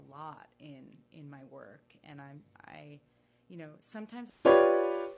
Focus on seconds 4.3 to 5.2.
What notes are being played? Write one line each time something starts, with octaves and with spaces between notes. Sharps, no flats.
F4 G4 B4 C#5 D5